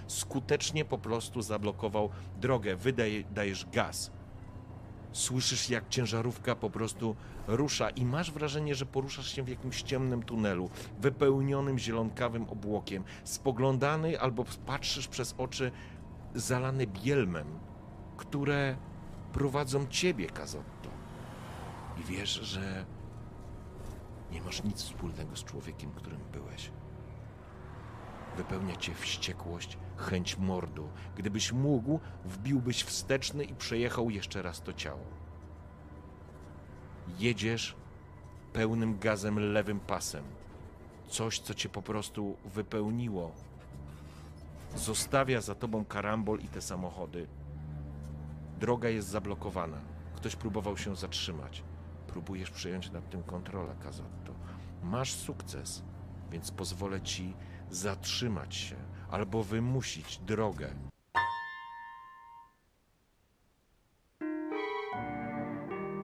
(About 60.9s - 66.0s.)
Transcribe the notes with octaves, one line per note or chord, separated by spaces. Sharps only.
A#5 C6 A6
D#4 F4
G#4 A4 G5 B5 C#6
C2 A#2 D3 F#5
D#3 G3 F4 G4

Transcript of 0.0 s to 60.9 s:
skutecznie po prostu zablokował drogę. Wy daje, dajesz gaz. Słyszysz, jak ciężarówka po prostu rusza i masz wrażenie, że poruszasz się w jakimś ciemnym tunelu, wypełnionym zielonkawym obłokiem. Spoglądany albo patrzysz przez oczy zalane bielmem, które prowadzą ciebie, Kazotto. I wiesz, że nie masz nic wspólnego z człowiekiem, którym byłeś. Wypełnia cię wściekłość, chęć mordu. Gdybyś mógł, wbiłbyś wsteczny i przejechał jeszcze raz to ciało. Jedziesz pełnym gazem lewym pasem. Coś, co cię po prostu wypełniło. Zostawia za tobą karambol i te samochody. Droga jest zablokowana. Ktoś próbował się zatrzymać. Próbujesz przejąć nad tym kontrolę, Kazotto. Masz sukces, więc pozwolę ci zatrzymać się albo wymusić drogę